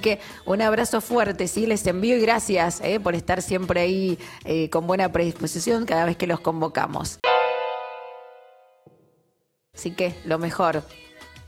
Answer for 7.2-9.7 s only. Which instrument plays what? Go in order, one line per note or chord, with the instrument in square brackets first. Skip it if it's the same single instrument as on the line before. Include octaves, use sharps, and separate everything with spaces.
[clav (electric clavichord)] B4 C5 D#5 F5 F#5 A5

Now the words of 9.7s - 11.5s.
Así que lo mejor.